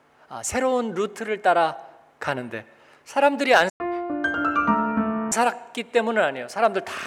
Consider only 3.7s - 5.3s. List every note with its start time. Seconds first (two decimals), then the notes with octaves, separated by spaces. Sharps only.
3.80 F4
4.10 D4
4.24 G6
4.34 D4 F6
4.45 E6
4.56 D6 F6
4.67 A3 A#5 D6
4.97 A3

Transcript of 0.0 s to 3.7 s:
아, 새로운 루트를 따라 가는데 사람들이 안